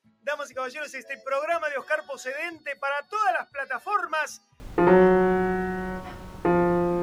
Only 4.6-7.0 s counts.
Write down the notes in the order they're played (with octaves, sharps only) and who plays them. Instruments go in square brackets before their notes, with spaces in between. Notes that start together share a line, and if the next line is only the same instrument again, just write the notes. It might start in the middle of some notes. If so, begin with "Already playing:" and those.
[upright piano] F3
F#3
F3